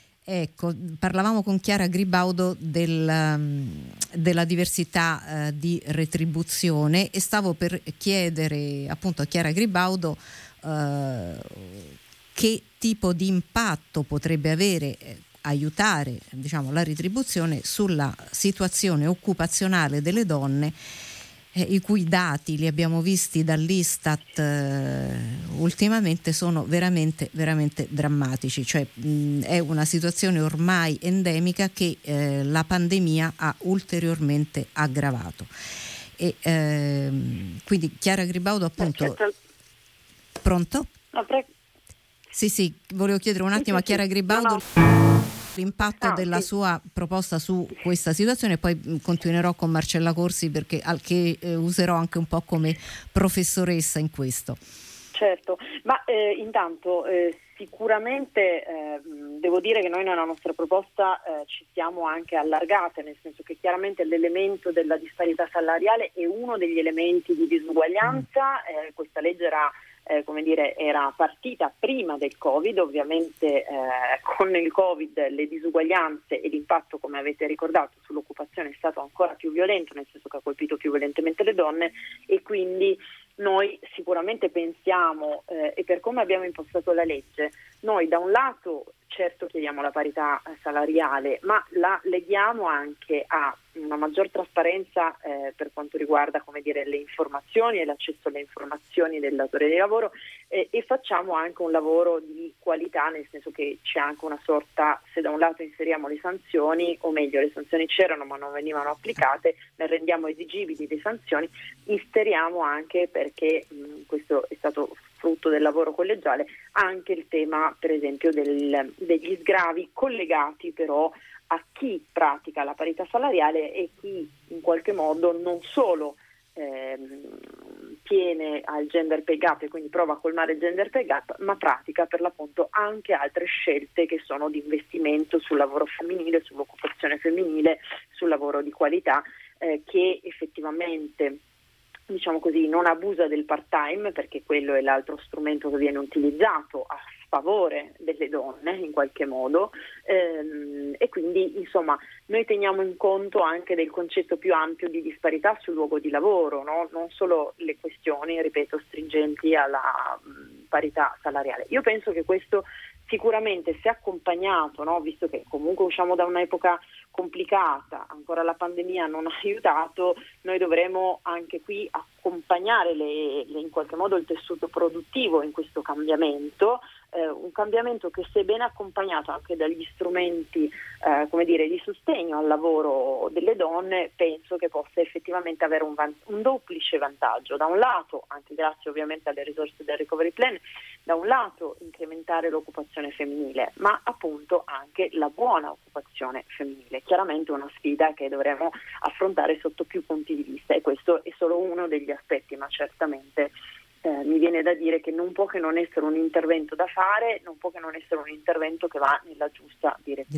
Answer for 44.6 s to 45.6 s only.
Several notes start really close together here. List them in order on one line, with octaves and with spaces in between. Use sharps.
E3 C#3 A2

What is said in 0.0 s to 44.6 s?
Ecco, parlavamo con Chiara Gribaudo del, um, della diversità uh, di retribuzione e stavo per chiedere appunto a Chiara Gribaudo uh, che tipo di impatto potrebbe avere eh, aiutare diciamo, la retribuzione sulla situazione occupazionale delle donne eh, i cui dati li abbiamo visti dall'Istat eh, ultimamente sono veramente, veramente drammatici, cioè mh, è una situazione ormai endemica che eh, la pandemia ha ulteriormente aggravato. E, ehm, quindi Chiara Gribaudo appunto... Pronto? No, prego. Sì, sì, volevo chiedere un attimo a Chiara Gribaudo no, no.